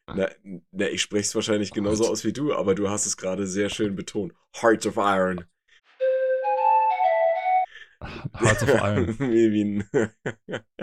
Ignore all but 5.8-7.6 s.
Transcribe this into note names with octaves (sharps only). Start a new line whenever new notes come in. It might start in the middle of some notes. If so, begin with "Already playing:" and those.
C5
G#5
A5
F#5
E5
F#5